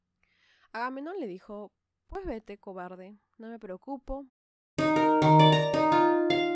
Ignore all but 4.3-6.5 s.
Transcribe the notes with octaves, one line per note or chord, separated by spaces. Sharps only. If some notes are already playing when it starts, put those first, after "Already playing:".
D#4
A#4
D#3
D5
A#5
D#4
F4
F5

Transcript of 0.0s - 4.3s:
Agamenón le dijo, pues vete, cobarde, no me preocupo,